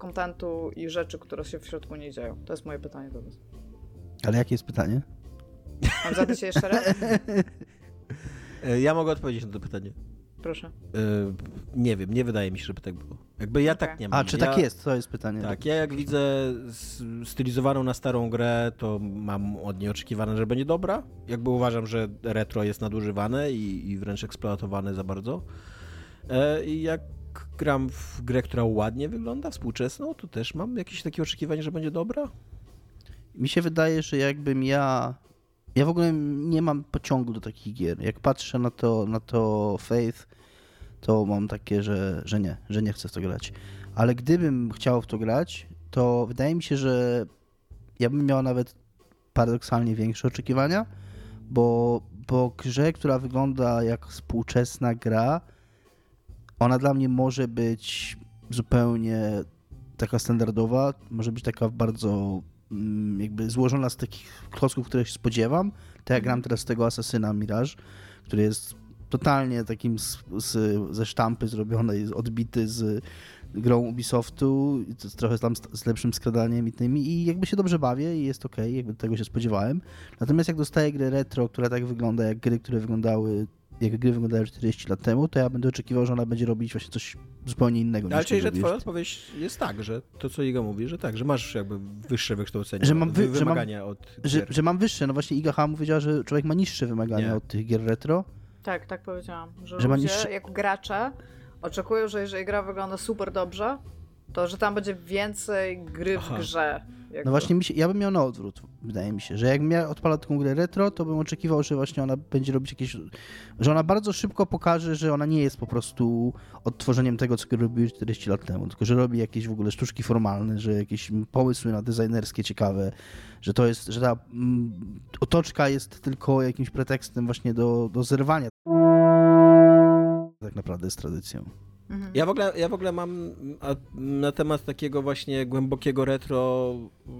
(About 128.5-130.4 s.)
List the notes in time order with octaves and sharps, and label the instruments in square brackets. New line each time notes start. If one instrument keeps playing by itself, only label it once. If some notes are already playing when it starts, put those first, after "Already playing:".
[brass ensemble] E3 E4